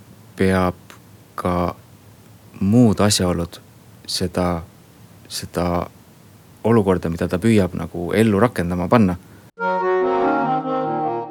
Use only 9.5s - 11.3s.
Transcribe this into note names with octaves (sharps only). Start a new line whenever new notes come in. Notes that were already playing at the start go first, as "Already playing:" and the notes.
F#3 A#4
F#3 F#4
A#3 C4
D#3 C#4
D#3 C4
D#3 C4
A#2
A#2 A#3